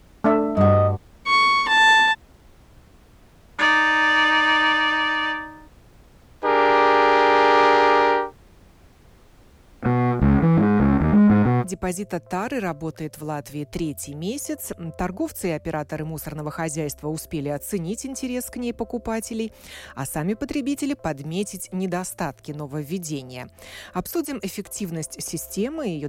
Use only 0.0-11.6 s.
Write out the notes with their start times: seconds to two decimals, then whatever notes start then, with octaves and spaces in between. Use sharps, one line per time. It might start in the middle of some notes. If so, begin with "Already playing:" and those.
0.24 A3 D4 E5
0.57 G2 F#4 D#5
1.27 C#6
1.68 A5
3.58 D#4 D5
6.44 D4 G4 G#4 A#4
9.86 B2
10.21 C#2
10.42 E3
10.57 G#2
10.80 C#2
11.01 D#2
11.13 G#3
11.30 G#2
11.45 B2